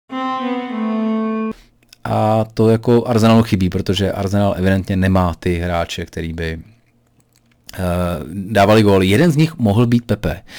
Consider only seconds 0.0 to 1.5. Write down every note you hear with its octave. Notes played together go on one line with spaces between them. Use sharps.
C4
B3
A3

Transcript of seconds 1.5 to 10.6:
a to jako Arsenalu chybí, protože Arsenal evidentně nemá ty hráče, který by uh, dávali góly. Jeden z nich mohl být Pepe.